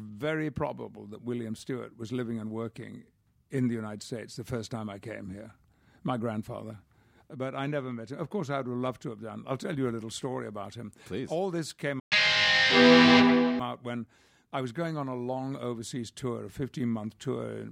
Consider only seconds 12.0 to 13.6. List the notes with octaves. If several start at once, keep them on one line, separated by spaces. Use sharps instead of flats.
G#3 C4
E3 B3 G4